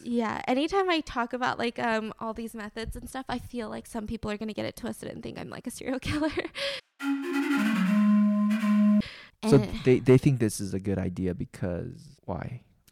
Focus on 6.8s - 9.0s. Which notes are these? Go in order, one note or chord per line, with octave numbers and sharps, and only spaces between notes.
C#4
F4
C#4
D4
C#4
G#3
A3
F#3
G#3
A3
G#3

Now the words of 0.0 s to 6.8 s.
Yeah, anytime I talk about like um all these methods and stuff, I feel like some people are gonna get it twisted and think I'm like a serial killer.